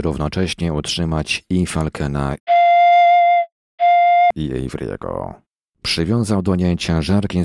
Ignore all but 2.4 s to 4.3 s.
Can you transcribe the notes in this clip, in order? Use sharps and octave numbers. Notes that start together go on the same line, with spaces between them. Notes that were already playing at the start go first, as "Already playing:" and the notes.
F5
F5